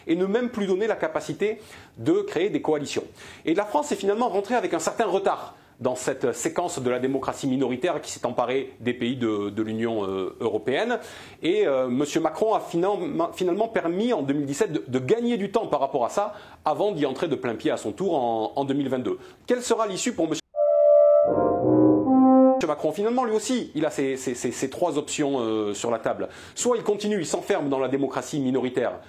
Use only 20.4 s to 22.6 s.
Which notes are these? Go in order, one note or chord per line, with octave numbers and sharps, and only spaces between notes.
D5 E5
F#1 G2 D#3 A#3 C5 F5
D#2 G#2 B2
C4